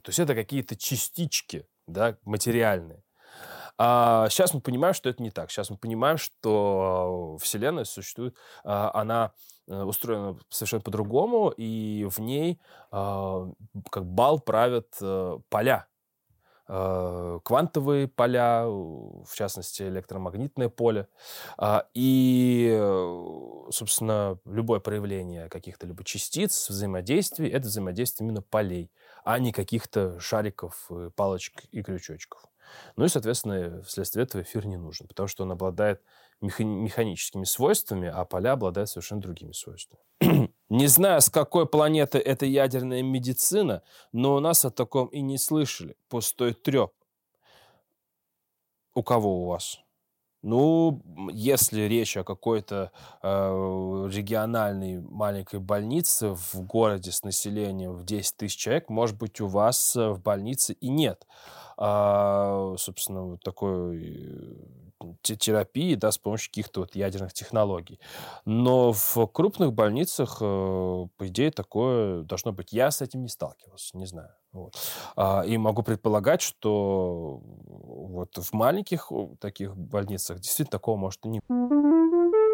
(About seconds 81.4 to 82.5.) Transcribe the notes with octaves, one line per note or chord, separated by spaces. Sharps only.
B3
D4
D4
E4
F4
A4